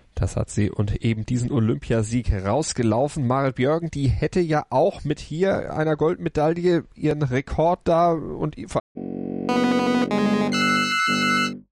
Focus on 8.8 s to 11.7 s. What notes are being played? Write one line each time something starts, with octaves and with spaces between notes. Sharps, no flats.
F#1
B3
G1 G#3
E6 F#6 C7
G1